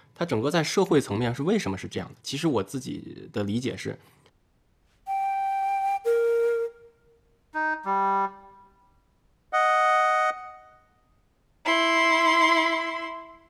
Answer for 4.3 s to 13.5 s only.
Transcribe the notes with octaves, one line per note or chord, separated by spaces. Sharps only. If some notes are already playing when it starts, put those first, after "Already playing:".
G5
A#4
D#4
G3
D#5 F#5
E4 C6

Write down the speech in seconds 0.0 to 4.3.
它整个在社会层面是为什么是这样的？其实我自己的理解是，